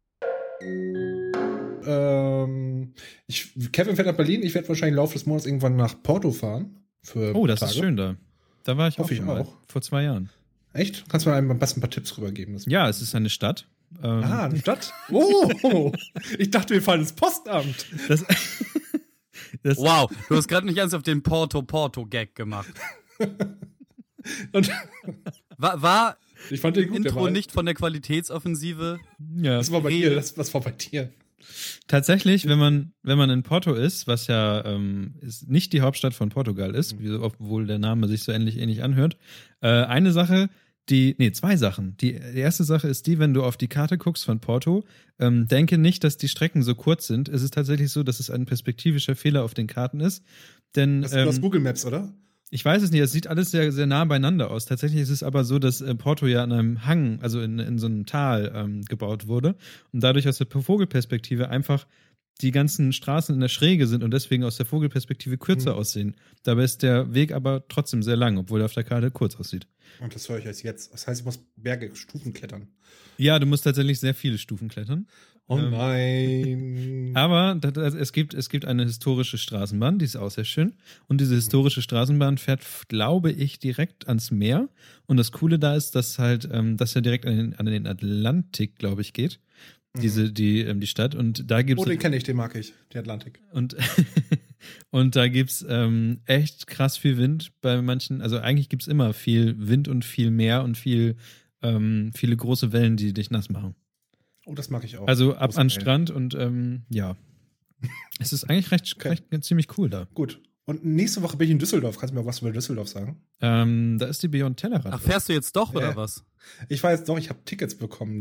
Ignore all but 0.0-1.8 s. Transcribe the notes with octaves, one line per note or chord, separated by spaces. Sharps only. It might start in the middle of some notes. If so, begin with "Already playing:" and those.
A#4 C5 E5
F#2 A#6
B2 F#4 G#6
G#1 C#3 A3